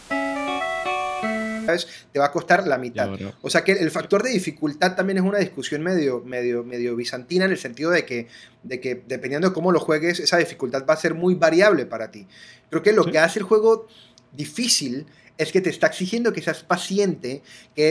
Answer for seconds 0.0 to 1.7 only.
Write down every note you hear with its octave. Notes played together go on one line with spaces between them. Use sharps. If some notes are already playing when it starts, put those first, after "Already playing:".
C#4 E5
D5
F#4
E5
F#4 D5
A3 E5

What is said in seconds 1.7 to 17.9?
vez te va a costar la mitad. O sea que el factor de dificultad también es una discusión medio, medio, medio bizantina en el sentido de que, de que dependiendo de cómo lo juegues, esa dificultad va a ser muy variable para ti. Creo que lo que hace el juego difícil es que te está exigiendo que seas paciente, que